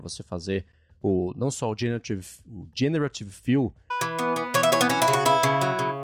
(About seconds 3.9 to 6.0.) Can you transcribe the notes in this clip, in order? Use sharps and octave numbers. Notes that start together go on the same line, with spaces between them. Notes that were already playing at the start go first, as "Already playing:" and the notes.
Already playing: B4
E3
B3
B3
E3 C#5
E5
E3 C#5
B3
F#3 C#4
E4
C#3
F#4
B3 E4
C#3
F#3
C#3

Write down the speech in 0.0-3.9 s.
você fazer o, não só o Generative, o Generative Fill,